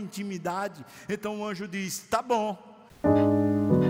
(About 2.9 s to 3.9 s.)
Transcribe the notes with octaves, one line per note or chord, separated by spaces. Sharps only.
G#2 G#3 D4
D3 F#3 B3